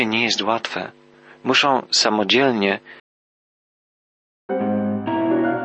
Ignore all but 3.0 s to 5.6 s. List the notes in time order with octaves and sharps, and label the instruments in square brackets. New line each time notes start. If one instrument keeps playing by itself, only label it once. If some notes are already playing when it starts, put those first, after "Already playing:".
[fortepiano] G3 C4 F#5
[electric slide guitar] G#2
B2 E4 A#5
[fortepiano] D4 F#4 C#5
F5 F#6